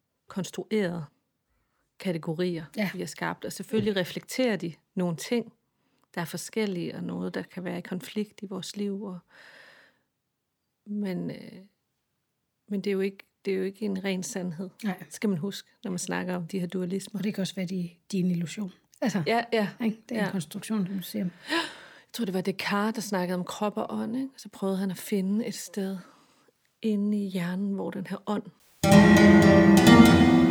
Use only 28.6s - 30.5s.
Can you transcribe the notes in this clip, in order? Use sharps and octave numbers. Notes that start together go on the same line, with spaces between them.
G3
A2 F3 G#3
G#3
G3
B3
A#3
B3